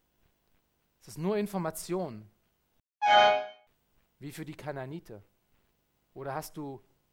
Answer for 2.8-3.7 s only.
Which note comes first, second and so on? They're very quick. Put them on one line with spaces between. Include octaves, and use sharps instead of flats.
G#5 F#5 D#5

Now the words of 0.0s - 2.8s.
Ist es nur Information,